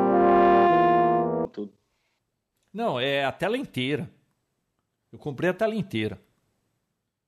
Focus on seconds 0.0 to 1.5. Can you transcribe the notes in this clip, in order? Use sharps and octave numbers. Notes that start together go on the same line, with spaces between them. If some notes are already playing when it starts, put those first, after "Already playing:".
Already playing: A#2 G3 C4
F4
E2 E3 A#3